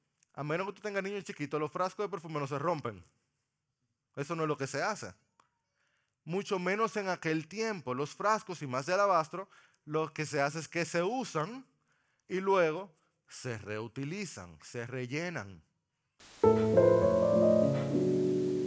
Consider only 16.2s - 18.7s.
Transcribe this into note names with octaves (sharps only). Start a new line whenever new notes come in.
A2 A4
F3 A3 C5
B4
A2 C#5
D5
F3 A3
D#5
C#3
F#3 B3 D4